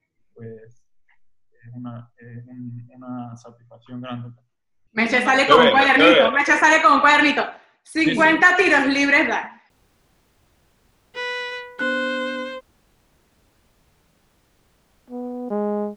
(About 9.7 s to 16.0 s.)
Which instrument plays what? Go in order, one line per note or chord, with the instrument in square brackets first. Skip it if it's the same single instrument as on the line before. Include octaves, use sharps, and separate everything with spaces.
[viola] B4
[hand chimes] B3 D4 F#6 [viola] C5
[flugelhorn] B3
G#3